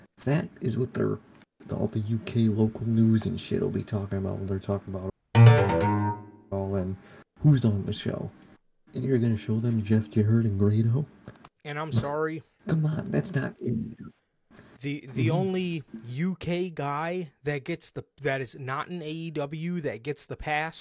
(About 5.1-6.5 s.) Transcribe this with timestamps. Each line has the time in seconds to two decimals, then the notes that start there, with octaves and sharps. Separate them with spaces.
5.35 A#2
5.46 D3
5.58 G2
5.69 E2
5.81 G#2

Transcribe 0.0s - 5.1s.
that is what they're all the UK local news and shit will be talking about when they're talking about